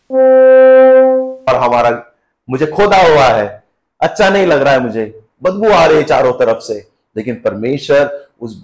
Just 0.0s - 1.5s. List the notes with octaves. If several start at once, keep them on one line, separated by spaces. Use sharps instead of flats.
C4